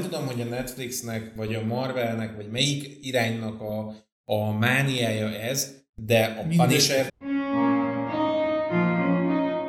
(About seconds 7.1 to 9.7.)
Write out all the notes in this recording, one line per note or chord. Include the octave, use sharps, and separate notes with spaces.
C#4
A#2 A#3
D#4
A#2 F3 A#3 F4
C#4
D#4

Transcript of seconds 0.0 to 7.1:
tudom, hogy a Netflixnek, vagy a Marvelnek, vagy melyik iránynak a, a mániája ez, de a Minden- Punisher